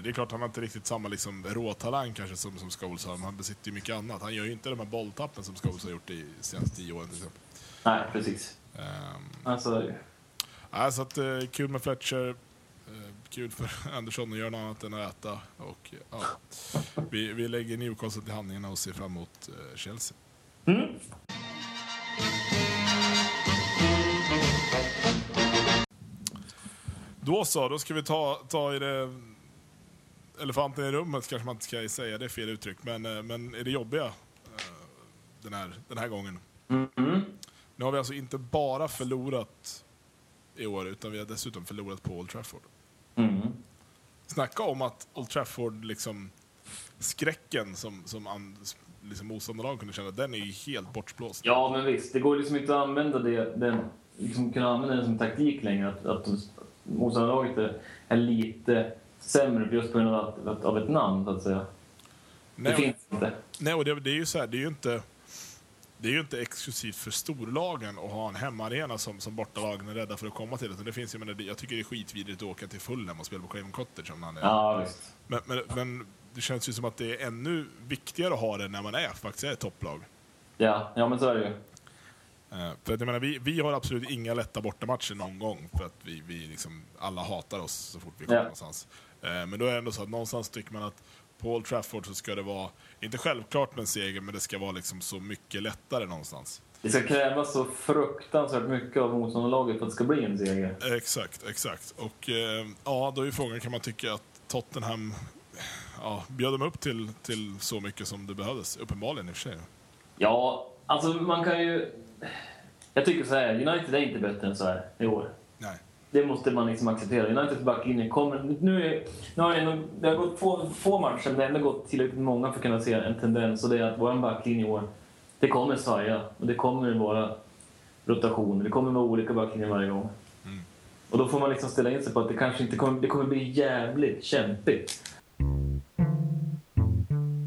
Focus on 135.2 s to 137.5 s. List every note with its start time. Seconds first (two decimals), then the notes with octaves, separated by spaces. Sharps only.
135.40 C#2
135.99 D3 E3 F3
136.77 F2 A2
137.10 D3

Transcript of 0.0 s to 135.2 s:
Det är klart han har inte riktigt samma liksom, råtalang kanske som, som Scholes har, men han besitter ju mycket annat. Han gör ju inte de här bolltappen som Scholes har gjort i senaste tio åren till exempel. Nej, precis. Um, Alltså, ja, så att, eh, kul med Fletcher. Kul för Andersson att göra något annat än att äta. Och, ja, vi, vi lägger Newcastle till handlingarna och ser fram emot eh, Chelsea. mm. Då så, då ska vi ta, ta i det... Elefanten i rummet kanske man inte ska säga, det är fel uttryck. Men, eh, men är det jobbiga eh, den här, den här gången. Mm. Nu har vi alltså inte bara förlorat i år, utan vi har dessutom förlorat på Old Trafford. Mm. Snacka om att Old Trafford, liksom skräcken som, som liksom motståndarlag kunde känna, den är ju helt bortblåst. Ja, men visst. Det går liksom inte att använda det, den, liksom kunna använda den som taktik längre. Att, att motståndarlaget är, är lite sämre just på grund av, av ett namn, så att säga. Det Nej, finns inte. Nej, och det, det är ju så här, det är ju inte... Det är ju inte exklusivt för storlagen att ha en hemmaarena som, som bortalagen är rädda för att komma till. Utan det finns, jag, menar, jag tycker det är skitvidrigt att åka till Fulham och spela på Craven Cottage. Om man är. Ja, visst. Men, men, men det känns ju som att det är ännu viktigare att ha det när man är faktiskt är ett topplag. Ja, ja men så är det ju. Eh, för att jag menar, vi, vi har absolut inga lätta bortamatcher någon gång. För att vi, vi liksom, alla hatar oss så fort vi kommer Ja. någonstans. Eh, men då är det ändå så att någonstans tycker man att på Old Trafford så ska det vara, inte självklart med en seger, men det ska vara liksom så mycket lättare någonstans. Det ska krävas så fruktansvärt mycket av motståndarlaget för att det ska bli en seger. Exakt, exakt. Och eh, ja, då är ju frågan, kan man tycka att Tottenham ja, bjöd dem upp till, till så mycket som det behövdes? Uppenbarligen i och för sig. Ja, alltså man kan ju... Jag tycker så här, United är inte bättre än så här i år. Nej. Det måste man liksom acceptera. Uniteds backlinje kommer... Nu, är, nu har det, ändå, det har gått få, få matcher, men det har ändå gått tillräckligt många för att kunna se en tendens. Och det är att vår backlinje i år, det kommer svaja. Och det kommer vara rotationer. Det kommer vara olika backlinjer varje gång. Mm. Och då får man liksom ställa in sig på att det kanske inte kommer, det kommer bli jävligt kämpigt.